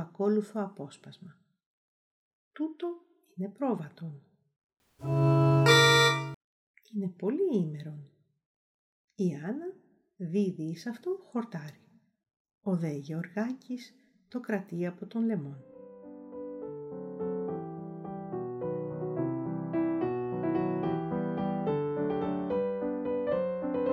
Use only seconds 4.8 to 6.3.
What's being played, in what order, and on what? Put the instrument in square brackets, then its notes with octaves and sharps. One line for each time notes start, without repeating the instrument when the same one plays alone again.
[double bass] C#3 E4
[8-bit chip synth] A#4 D6 B6